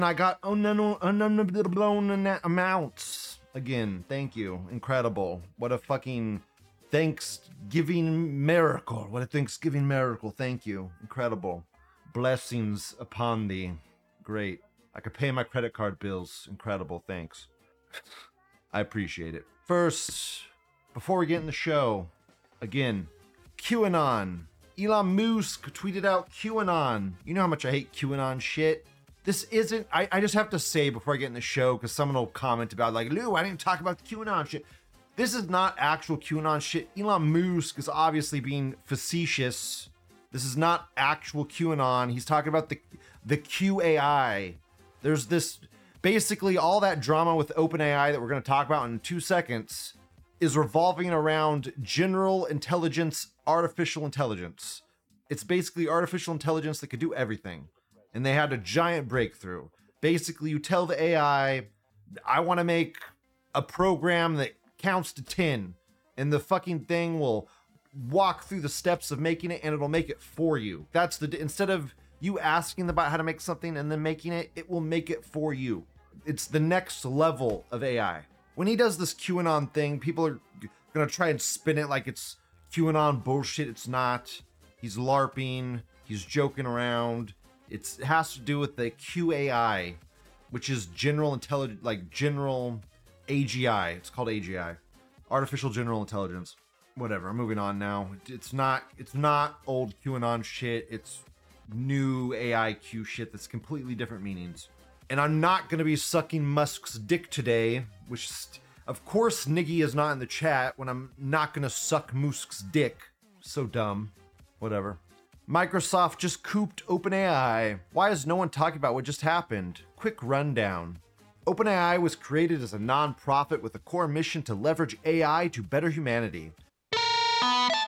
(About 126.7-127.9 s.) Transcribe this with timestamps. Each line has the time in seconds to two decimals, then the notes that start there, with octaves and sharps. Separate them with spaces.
126.93 A4 A#4
127.42 B3
127.70 E5 A5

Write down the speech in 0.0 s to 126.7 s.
I got blown amounts again. Thank you. Incredible. What a fucking Thanksgiving miracle. What a Thanksgiving miracle. Thank you. Incredible. Blessings upon thee. Great. I could pay my credit card bills. Incredible. Thanks. I appreciate it. First, before we get in the show, again, QAnon. Elon Musk tweeted out QAnon. You know how much I hate QAnon shit. This isn't, I, I just have to say before I get in the show, because someone will comment about, like, Lou, I didn't talk about the QAnon shit. This is not actual QAnon shit. Elon Musk is obviously being facetious. This is not actual QAnon. He's talking about the the QAI. There's this basically all that drama with OpenAI that we're going to talk about in two seconds is revolving around general intelligence, artificial intelligence. It's basically artificial intelligence that could do everything. And they had a giant breakthrough. Basically, you tell the AI, I want to make a program that counts to 10, and the fucking thing will walk through the steps of making it and it'll make it for you. That's the instead of you asking about how to make something and then making it, it will make it for you. It's the next level of AI. When he does this QAnon thing, people are gonna try and spin it like it's QAnon bullshit. It's not. He's LARPing, he's joking around. It's, it has to do with the QAI, which is general intelligence, like general AGI. It's called AGI, artificial general intelligence. Whatever. I'm moving on now. It's not. It's not old QAnon shit. It's new AIQ shit that's completely different meanings. And I'm not going to be sucking Musk's dick today, which, of course, Niggy is not in the chat when I'm not going to suck Musk's dick. So dumb. Whatever. Microsoft just cooped OpenAI. Why is no one talking about what just happened? Quick rundown. OpenAI was created as a nonprofit with a core mission to leverage AI to better humanity.